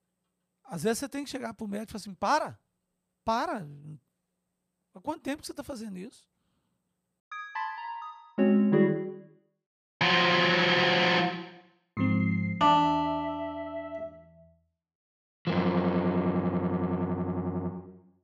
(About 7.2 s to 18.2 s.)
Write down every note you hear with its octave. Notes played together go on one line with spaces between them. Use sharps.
D#6 G#6 D7
A5 B5 C6 G#6 A6 B6
A#5
D#6
G#3 C4 C#4 F#4 C#5
D#3 G3 E4 F#4 G#4 D5
F3 F#3
G#2 F3 C4 C7
E2 D4 E5
F#2 F3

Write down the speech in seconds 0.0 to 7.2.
Às vezes você tem que chegar para o médico e falar assim: para, para. Há quanto tempo você está fazendo isso?